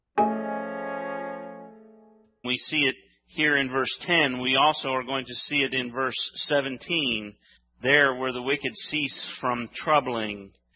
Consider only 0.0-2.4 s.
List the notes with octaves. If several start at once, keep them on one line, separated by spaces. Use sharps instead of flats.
F3 A3 C#4 G#4 D#5 G#5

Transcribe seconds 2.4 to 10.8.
We see it here in verse 10. We also are going to see it in verse 17, there where the wicked cease from troubling.